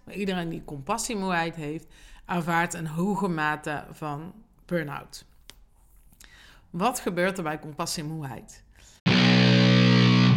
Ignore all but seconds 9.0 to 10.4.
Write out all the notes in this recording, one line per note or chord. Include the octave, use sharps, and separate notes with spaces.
B1 F#2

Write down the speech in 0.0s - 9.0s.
Maar iedereen die compassiemoeheid heeft, ervaart een hoge mate van burn-out. Wat gebeurt er bij compassiemoeheid?